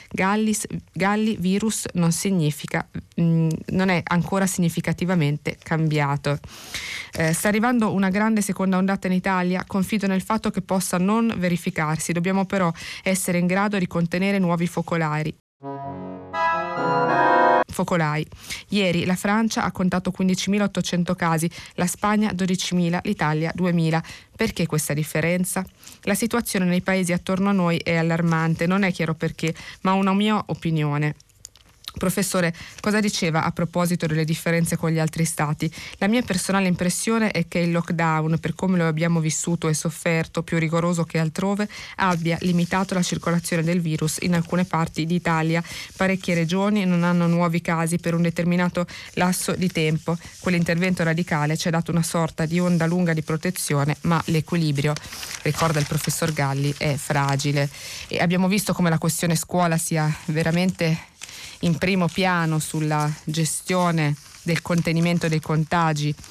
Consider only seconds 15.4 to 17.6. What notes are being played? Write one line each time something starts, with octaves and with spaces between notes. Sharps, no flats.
C#3
F#2
E5 G#5 B5 D#6 E6
F3
C#3 E3 B3 F6
B3 D#4 F4 F#4 C5 G#5